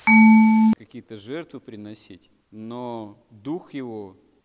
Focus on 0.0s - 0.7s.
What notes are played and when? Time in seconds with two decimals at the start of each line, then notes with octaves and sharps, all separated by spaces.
0.07 A3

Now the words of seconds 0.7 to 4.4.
какие-то жертвы приносить. Но дух его